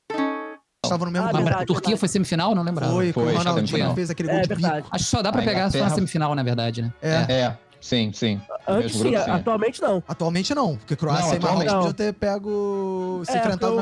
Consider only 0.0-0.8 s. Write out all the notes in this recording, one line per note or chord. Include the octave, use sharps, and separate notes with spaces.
C#4 D#4 A4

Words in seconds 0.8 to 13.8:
estavam no mesmo Ah, grupo. verdade, a Turquia verdade. foi semifinal? Não lembrava. Foi, com o Foi, Ronaldinho semifinal. fez aquele gol É de bico. Acho que só dá pra pegar só na semifinal, na verdade, né? É. É, sim, sim. Antes Mesmo sim, sim. atualmente não. Atualmente não, porque Croácia Não, e Marrocos atualmente podiam ter pego se É, enfrentado na